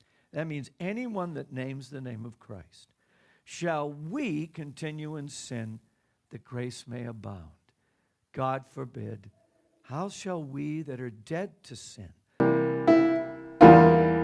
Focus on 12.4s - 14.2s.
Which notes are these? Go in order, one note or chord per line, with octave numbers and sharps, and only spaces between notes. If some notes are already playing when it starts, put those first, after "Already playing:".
Already playing: C3 E3 G3 A#3
E4
E2 E3 G3 A#3 F4